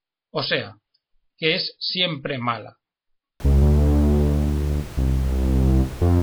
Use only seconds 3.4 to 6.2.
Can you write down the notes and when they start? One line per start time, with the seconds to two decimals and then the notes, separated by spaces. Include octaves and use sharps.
3.45 C#2
3.61 D2
4.97 C2
6.01 F2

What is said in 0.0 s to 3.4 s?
o sea, que es siempre mala.